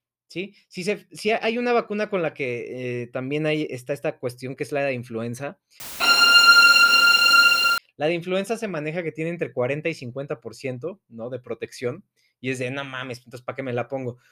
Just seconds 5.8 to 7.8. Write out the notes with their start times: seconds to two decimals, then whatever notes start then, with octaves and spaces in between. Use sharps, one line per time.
6.02 F6
6.86 F6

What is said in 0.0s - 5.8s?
¿Sí? Si, se, hay una vacuna con la que eh, también hay, está esta cuestión que es la de influenza,